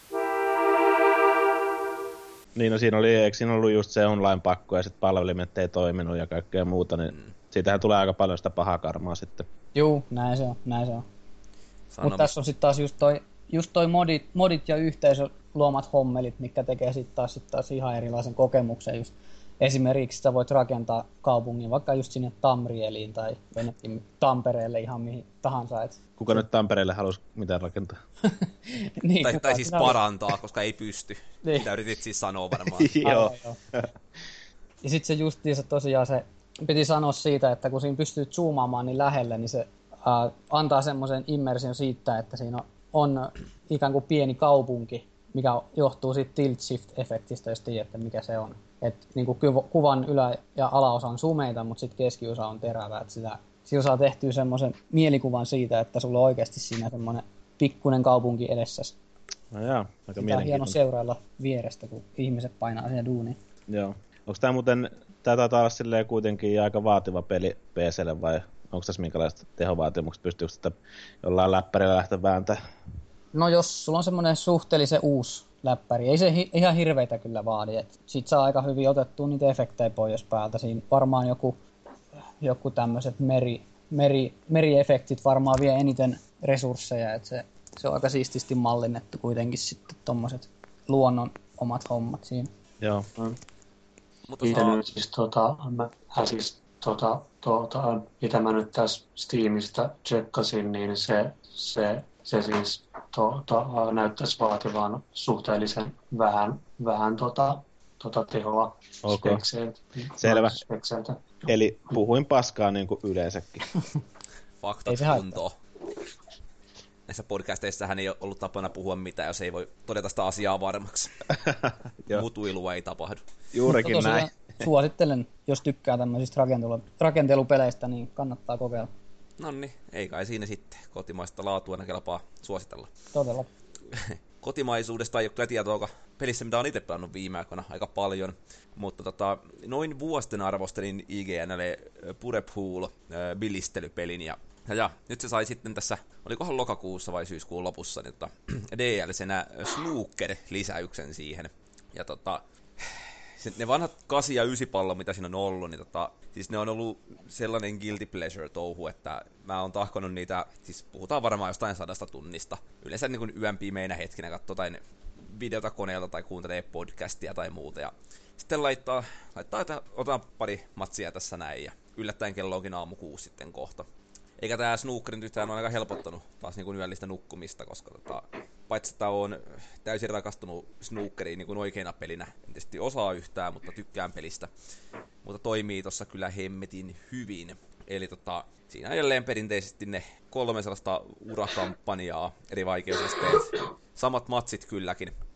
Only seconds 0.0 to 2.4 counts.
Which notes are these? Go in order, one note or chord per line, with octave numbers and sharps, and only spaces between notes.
E4 G4 A#4